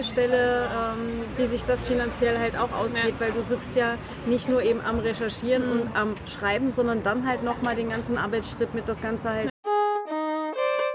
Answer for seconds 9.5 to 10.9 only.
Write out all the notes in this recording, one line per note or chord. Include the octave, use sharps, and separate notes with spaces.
G#4
D#4
C5 D5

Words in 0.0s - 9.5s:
stelle, ähm, wie sich das finanziell halt auch ausgeht, Ja. weil du sitzt ja nicht nur eben am Recherchieren und am Schreiben, sondern dann halt nochmal den ganzen Arbeitsschritt mit das Ganze halt